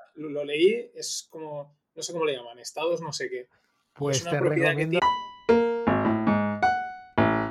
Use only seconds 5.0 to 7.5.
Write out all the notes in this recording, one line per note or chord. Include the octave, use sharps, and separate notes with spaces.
B5
A#3
G#1
A2
G#2
F#5
A1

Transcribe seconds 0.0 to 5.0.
lo, lo, leí, es como, no sé cómo le llaman, estados no sé qué. Pues te recomiendo,